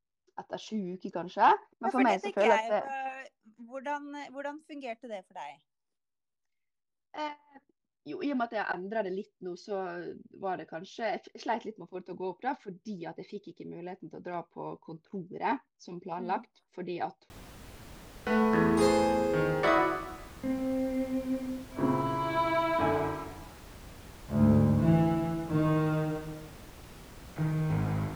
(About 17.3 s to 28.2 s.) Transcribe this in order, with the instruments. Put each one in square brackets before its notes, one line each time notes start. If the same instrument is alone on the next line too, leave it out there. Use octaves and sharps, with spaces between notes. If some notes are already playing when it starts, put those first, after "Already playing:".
[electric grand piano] A3 B4 F#5
[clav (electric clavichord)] E2
[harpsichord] G#4 C5
[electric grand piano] D#3
[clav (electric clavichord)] E4 F#4 D5 [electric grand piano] D#6 B6 C#7
[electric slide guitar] C4
[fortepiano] A#2 C#3 C4 [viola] E4
[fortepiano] F#2 D3 G#5
[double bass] D2 G#2
E3
D#3
[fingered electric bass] D#3
G#1